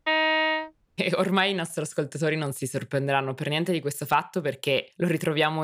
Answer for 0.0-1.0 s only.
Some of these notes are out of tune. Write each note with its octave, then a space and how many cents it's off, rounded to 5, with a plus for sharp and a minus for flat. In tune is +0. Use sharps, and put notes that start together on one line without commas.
D#4 +15